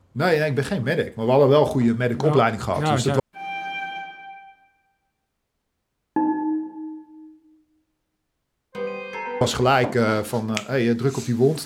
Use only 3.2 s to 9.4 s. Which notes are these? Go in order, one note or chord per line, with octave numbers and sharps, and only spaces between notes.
G5
D#4
G3 B3 G4 C5
D#7
A4 A5 A#5 G#6 C7 D#7
B3 B4 G5